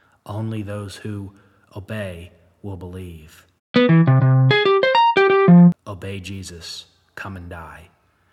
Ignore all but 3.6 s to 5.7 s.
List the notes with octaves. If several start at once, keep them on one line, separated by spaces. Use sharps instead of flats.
B3
E3
C3
C3
G#4
G4
C5
A#5
G4
G4
F3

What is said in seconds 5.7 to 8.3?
Obey Jesus, come and die.